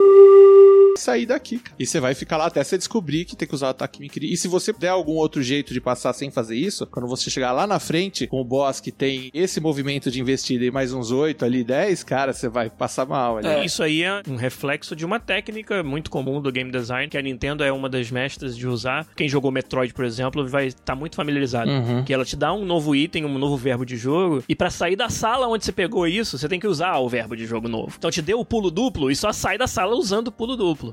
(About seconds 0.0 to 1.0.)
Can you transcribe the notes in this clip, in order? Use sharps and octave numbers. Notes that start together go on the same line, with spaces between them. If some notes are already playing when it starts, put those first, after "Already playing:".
Already playing: G4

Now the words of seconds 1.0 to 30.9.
sair daqui, cara. E você vai ficar lá até você descobrir que tem que usar o ataque Mikiri. E se você der algum outro jeito de passar sem fazer isso, quando você chegar lá na frente com o boss que tem esse movimento de investida e mais uns 8 ali, 10, cara, você vai passar mal ali. Isso aí é um reflexo de uma técnica muito comum do game design, que a Nintendo é uma das mestras de usar. Quem jogou Metroid, por exemplo, vai estar muito familiarizado. Uhum. Que ela te dá um novo item, um novo verbo de jogo, e pra sair da sala onde você pegou isso, você tem que usar o verbo de jogo novo. Então te deu o pulo duplo e só sai da sala usando o pulo duplo.